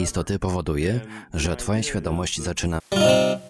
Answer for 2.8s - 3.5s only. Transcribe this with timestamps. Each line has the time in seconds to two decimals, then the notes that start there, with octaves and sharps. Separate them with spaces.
2.92 G3
2.96 F4
3.00 D#4
3.05 C3
3.09 C4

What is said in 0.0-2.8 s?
istoty powoduje, że Twoja świadomość zaczyna